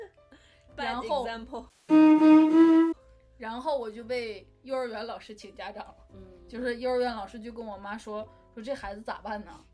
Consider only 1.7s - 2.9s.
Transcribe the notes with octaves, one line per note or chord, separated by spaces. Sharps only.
D#4
D#4
E4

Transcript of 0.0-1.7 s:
然后